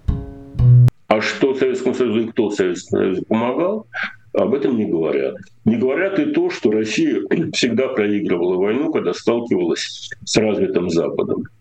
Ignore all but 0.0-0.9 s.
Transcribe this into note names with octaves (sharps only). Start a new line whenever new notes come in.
C#3
B2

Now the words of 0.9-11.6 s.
А что Советскому Союзу и кто Советскому Союзу помогал, об этом не говорят. Не говорят и то, что Россия всегда проигрывала войну, когда сталкивалась с развитым Западом.